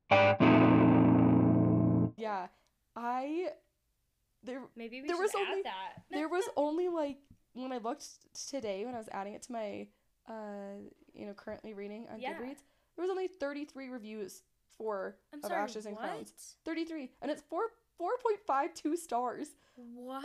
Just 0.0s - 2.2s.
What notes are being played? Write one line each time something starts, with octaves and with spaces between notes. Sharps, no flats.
G#2 D5 G5
F2 A#2 A3 C4 D#4